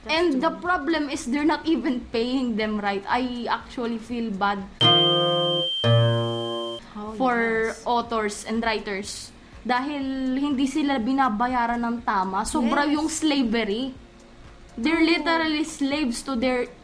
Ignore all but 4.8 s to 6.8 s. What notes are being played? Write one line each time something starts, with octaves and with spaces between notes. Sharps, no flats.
D#3 F3 F4 G7
A#2